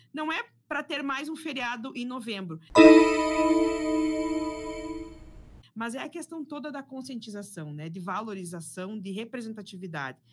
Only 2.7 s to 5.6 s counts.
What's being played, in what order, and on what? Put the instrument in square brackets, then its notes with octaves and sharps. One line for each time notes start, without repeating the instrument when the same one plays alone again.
[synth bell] D#4 E4 A4 D#5 B5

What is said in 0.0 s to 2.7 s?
Não é para ter mais um feriado em novembro.